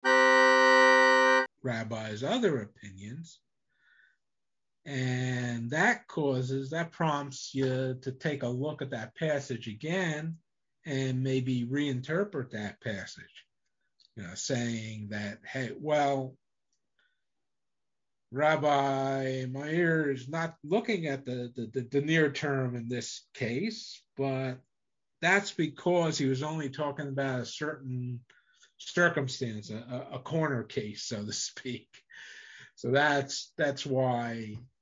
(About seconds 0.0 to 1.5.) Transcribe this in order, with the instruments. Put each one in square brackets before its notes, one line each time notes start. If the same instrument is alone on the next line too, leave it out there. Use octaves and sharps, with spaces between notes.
[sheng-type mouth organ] C4 G4 G5 A#5 F#6 G6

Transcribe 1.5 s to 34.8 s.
rabbi's other opinions, and that causes that prompts you to take a look at that passage again and maybe reinterpret that passage, you know, saying that hey, well Rabbi Meir is not looking at the, the, the, the, near term in this case, but that's because he was only talking about a certain circumstance, a, a corner case, so to speak. So that's that's why